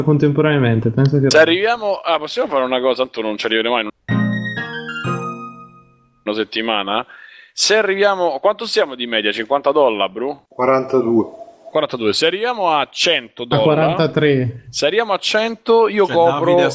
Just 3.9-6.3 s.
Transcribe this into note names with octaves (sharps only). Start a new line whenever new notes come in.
A#2 F3 G#3 C4 A#6
A#6
A#6
D#3 A#3 G#6
G6
F6
C3 F3 A#3 D#6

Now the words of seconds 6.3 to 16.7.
una settimana. Se arriviamo, quanto siamo di media? 50 dollari, bro? 42. 42. Se arriviamo a 100 a dollari, 43. se arriviamo a 100, io Cioè, copro